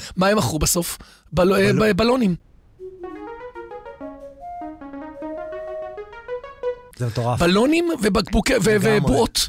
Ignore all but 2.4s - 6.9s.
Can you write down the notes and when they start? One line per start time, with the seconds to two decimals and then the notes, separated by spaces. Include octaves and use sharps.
2.79 F#4
2.98 F4
3.03 F#4
3.09 D#4
3.15 G#4
3.27 A#4
3.40 B4
3.55 F4 A#4
3.70 G#4 B4
3.85 A#4 C#5
4.01 C#4 D#5
4.21 C#5
4.41 F5
4.61 D#4
4.81 C#4
4.93 C#4
5.02 D#4
5.15 C#5
5.22 D#4 D#5
5.38 F4
5.52 F#4
5.67 F#4
5.82 F#4
5.97 G#4
6.13 A#4
6.28 B4
6.44 C#5
6.63 B4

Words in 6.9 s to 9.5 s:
זה מטורף. בלונים ובקבוקי, ובועות.